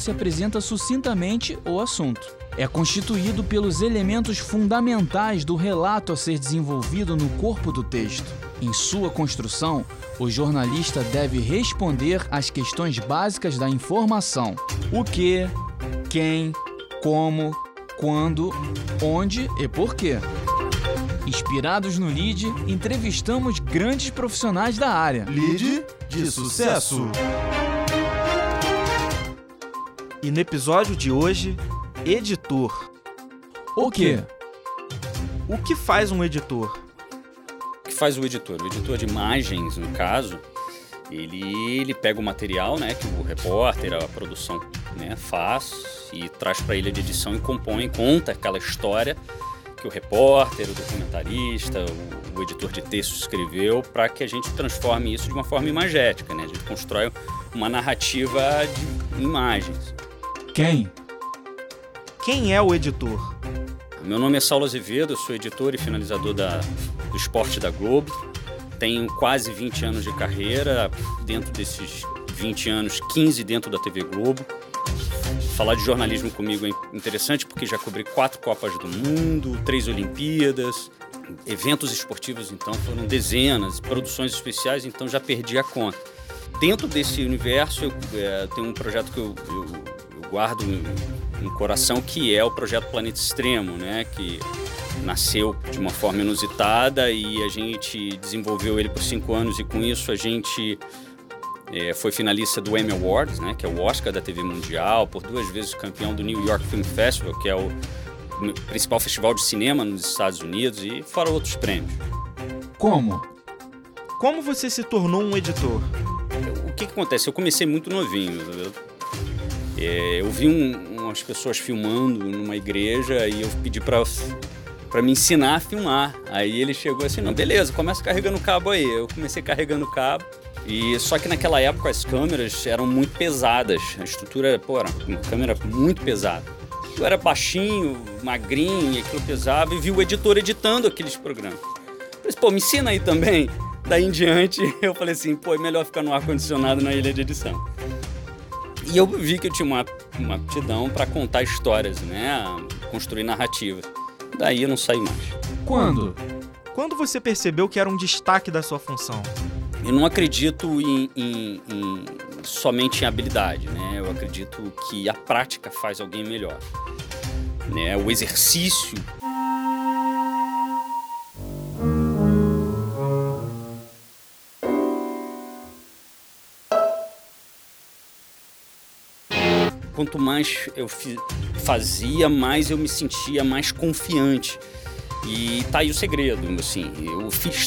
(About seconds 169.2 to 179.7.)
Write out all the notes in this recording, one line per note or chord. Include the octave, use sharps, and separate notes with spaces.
C4 A#5
G1
D#2 A#3
D#2 G#3
A2
C#3
A#2
B3 D4 E4 F#4 G4 C5
E5
F2 A#2 G#3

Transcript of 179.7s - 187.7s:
quanto mais eu fazia, mais eu me sentia mais confiante. E tá aí o segredo, assim, eu fiz